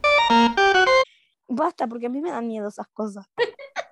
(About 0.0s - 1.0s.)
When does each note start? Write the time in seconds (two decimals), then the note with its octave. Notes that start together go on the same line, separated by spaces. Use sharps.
0.04 D5
0.18 A#5
0.30 A#3
0.57 G4
0.74 F#4
0.87 C5